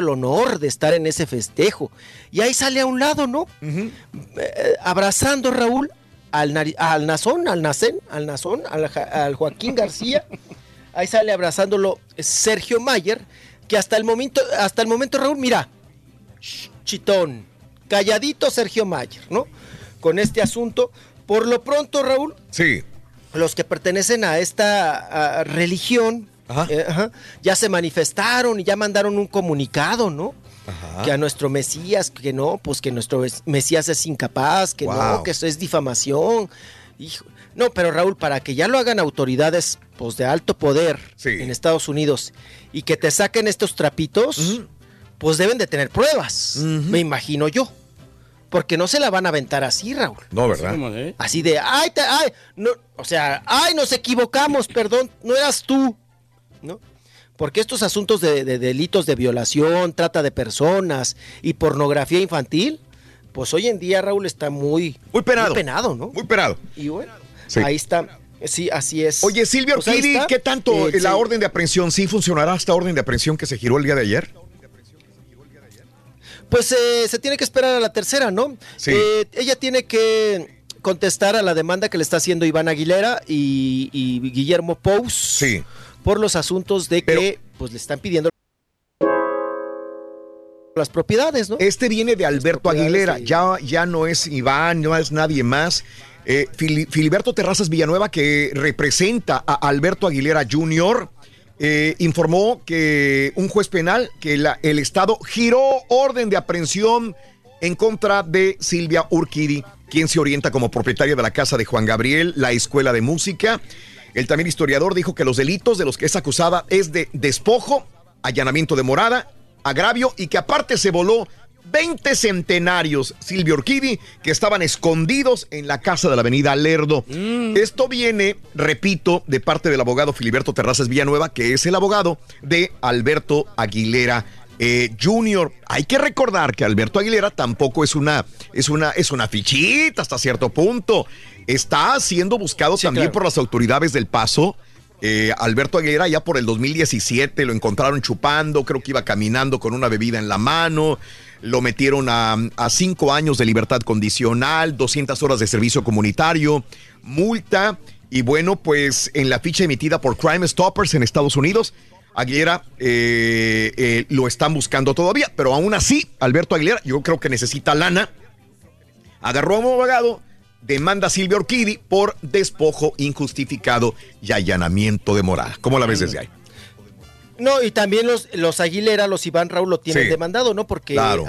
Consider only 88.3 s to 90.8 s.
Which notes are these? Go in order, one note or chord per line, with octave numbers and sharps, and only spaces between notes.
E4 G#4 C5 C#5